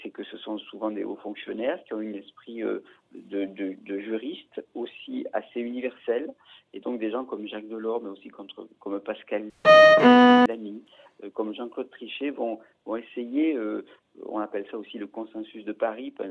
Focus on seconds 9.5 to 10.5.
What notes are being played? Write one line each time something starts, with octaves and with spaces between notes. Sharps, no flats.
D#5
B3